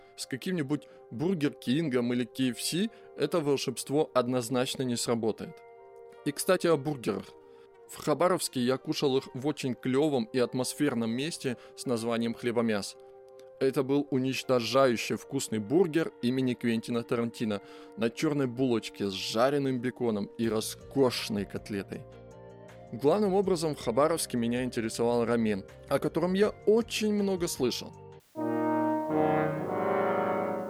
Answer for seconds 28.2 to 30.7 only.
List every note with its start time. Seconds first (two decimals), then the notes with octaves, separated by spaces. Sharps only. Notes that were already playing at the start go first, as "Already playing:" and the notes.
28.37 A#2 D#4
29.08 F#2 A2 D#3
29.56 A#1 G#2 C3 F#3 G3